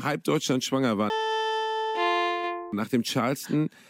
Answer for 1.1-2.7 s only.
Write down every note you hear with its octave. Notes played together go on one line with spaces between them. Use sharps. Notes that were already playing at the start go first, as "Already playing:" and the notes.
Already playing: A4
F4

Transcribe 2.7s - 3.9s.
nach dem Charleston